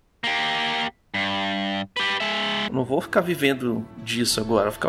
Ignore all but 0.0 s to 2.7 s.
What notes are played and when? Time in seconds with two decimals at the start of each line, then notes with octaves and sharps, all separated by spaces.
0.24 A#3 G4
1.14 G2
1.97 G4 B4
2.20 G#3 E5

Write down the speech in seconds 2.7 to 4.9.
não vou ficar vivendo disso agora. Vou ficar